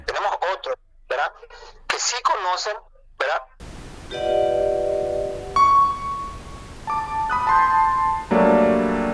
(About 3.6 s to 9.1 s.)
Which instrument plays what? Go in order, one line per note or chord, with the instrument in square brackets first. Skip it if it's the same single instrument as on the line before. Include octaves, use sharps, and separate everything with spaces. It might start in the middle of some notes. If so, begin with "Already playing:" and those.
[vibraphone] F4 G4 B4 D5 D#5 F#5
[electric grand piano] C#6
A5 D6
B5 D#6 F#6
A5 C6 G6
F#3 G3 A3 A#3 D4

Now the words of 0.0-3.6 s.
tenemos otros, ¿verdad? Que sí conocen, ¿verdad?